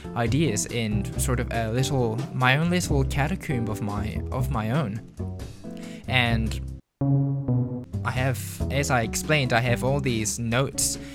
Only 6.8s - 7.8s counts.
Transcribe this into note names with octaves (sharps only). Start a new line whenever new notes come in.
C#3
B2